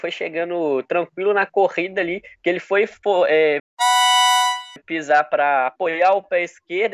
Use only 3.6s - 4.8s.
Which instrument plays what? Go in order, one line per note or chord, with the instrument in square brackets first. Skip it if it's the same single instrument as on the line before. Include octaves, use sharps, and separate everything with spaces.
[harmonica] F#5 B5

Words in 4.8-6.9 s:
pisar para apoiar o pé esquerdo,